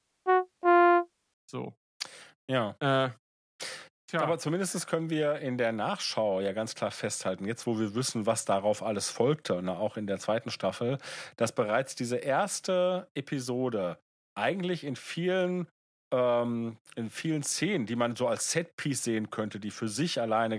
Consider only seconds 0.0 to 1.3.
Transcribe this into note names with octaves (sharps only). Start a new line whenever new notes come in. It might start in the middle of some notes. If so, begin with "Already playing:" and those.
F#4
F4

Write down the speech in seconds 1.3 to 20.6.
So. Ja. Äh, tja. Aber zumindest können wir in der Nachschau ja ganz klar festhalten, jetzt wo wir wissen, was darauf alles folgte, ne, auch in der zweiten Staffel, dass bereits diese erste Episode eigentlich in vielen ähm, in vielen Szenen, die man so als Setpiece sehen könnte, die für sich alleine